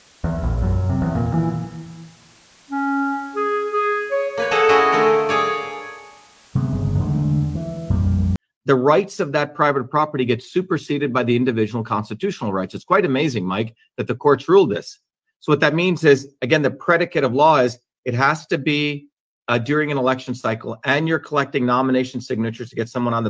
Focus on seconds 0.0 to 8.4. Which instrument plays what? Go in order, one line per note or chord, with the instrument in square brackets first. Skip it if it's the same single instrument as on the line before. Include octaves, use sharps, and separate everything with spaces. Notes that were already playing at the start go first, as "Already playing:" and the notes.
[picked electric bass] E2
A#1
F#2
C3
E2
A#2
E3
[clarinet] C#4
G#4
G#4
C#5
[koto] A#3 B4 C#5
G#4 A4 D#5 F#5 A5 A#5
C#4 E4 F#4 G#4 D#5
D3 A3 F4 A#4
G#4 C#5 D5
[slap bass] C3 G#3 B3
G1 C#3 G#3
E2 D3 G#3 A3
E3
A#1 F2 G3 A#3